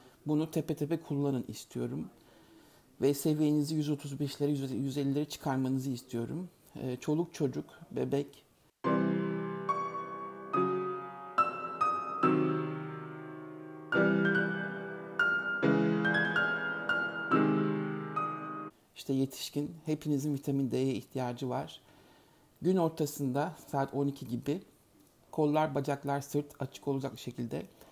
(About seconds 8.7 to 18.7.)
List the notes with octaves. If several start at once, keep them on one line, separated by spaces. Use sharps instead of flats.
C3 E3 G3 C6
C#6
C#3 F#3 D#6
E6
D#6
C3 D#3 F#3 E6
C3 E3 G3 F6
G6
F#6
F6
C#3 E3 G#3
G6
G#6
G6
F6
F6
C3 D#3 G#3 E6
D#6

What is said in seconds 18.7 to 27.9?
işte yetişkin hepinizin vitamin D'ye ihtiyacı var. Gün ortasında saat 12 gibi kollar, bacaklar, sırt açık olacak şekilde